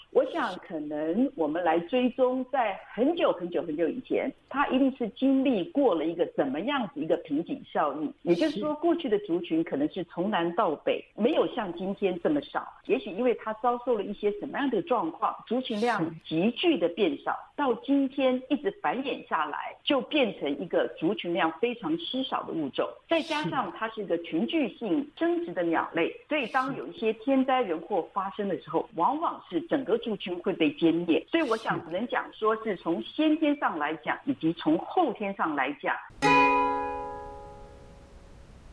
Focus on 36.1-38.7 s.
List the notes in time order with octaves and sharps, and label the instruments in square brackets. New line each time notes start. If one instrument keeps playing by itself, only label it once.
[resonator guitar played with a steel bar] C#4 G#4 B4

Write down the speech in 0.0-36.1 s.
我想，可能我们来追踪，在很久很久很久以前，它一定是经历过了一个怎么样子一个瓶颈效应。也就是说，过去的族群可能是从南到北，没有像今天这么少。也许因为它遭受了一些什么样的状况，族群量急剧的变少，到今天一直繁衍下来，就变成一个族群量非常稀少的物种。再加上它是一个群聚性生殖的鸟类，所以当有一些天灾人祸发生的时候，往往是整个。族群会被歼灭，所以我想只能讲说是从先天上来讲，以及从后天上来讲。